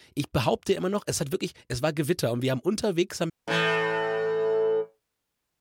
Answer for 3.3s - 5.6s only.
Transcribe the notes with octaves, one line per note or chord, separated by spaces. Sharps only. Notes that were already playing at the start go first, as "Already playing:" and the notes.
A2 E3